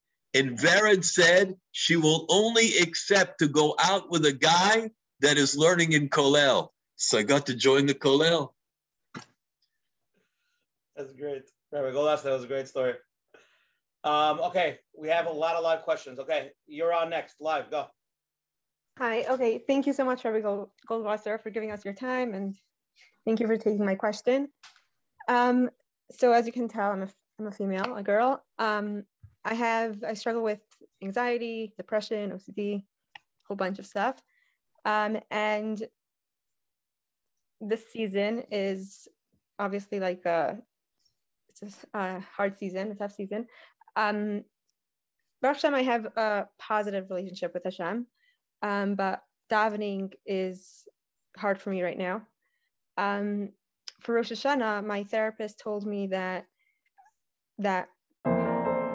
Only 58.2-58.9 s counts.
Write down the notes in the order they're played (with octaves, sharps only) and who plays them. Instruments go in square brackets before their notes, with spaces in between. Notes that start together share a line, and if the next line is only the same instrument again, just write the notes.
[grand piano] F2 E3 A#3 C5 E5
A#4 D5
A4 C5